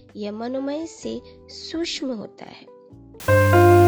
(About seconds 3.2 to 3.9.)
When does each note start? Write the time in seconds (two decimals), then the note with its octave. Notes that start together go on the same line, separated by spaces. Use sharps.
3.28 G2 C5
3.53 F4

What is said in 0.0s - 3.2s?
यह मनोमय से सूक्ष्म होता है